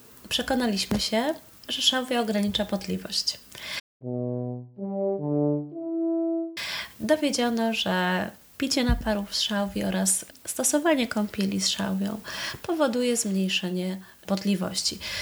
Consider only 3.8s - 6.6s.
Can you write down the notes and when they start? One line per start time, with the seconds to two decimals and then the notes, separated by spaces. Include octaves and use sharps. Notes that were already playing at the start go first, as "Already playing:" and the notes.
4.02 B2
4.79 G3
5.19 D3
5.74 E4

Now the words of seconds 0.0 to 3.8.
przekonaliśmy się, że szałwia ogranicza potliwość.